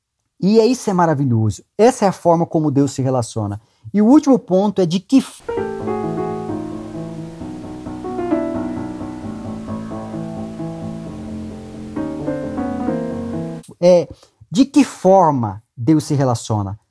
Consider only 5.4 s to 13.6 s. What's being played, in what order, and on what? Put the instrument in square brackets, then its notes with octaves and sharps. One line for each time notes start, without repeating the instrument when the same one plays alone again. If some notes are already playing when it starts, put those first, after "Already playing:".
[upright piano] A#4
A1 G4 A4
A2
F#4 G#4
E3
F#4 G#4
A2
A1 D#4 F4
A2
E3
E3
B1
B1
B1
B2 F#4
F4
B2 D4 E4
B1
B1
B1
A1
A1
A1
A2
E3
A1
E3
A1
F1
F1
F1
F1
D#2 C#4 D#4
D3
C4 D4
F1
B3 C#4
F1
B3
E3 A#3 C4
F#1
E3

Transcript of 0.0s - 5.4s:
E é isso é maravilhoso. Essa é a forma como Deus se relaciona. E o último ponto é de que,